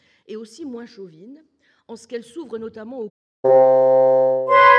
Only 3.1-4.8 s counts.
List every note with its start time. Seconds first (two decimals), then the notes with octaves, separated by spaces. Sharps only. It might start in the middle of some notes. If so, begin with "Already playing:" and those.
3.45 C3
4.48 B4 C#5 C6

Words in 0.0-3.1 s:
et aussi moins chauvine, en ce qu'elle s'ouvre notamment au